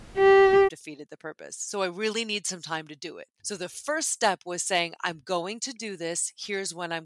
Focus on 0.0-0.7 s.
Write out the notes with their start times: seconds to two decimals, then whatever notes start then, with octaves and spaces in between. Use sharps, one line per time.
0.17 G4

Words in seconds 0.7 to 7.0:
defeated the purpose. So I really need some time to do it. So the first step was saying, I'm going to do this. Here's when I'm